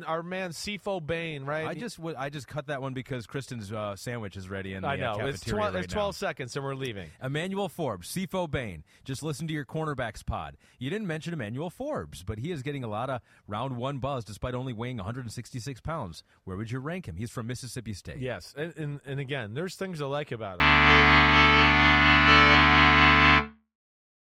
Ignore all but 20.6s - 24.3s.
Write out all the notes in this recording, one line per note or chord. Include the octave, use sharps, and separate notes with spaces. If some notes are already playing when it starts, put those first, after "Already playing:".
Already playing: D2 D3 B3 D4
A4
A4
A4 D5